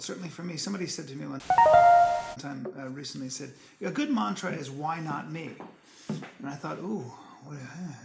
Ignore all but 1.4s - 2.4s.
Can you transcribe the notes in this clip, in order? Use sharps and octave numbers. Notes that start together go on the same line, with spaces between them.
F#5
A#5
D#5
F5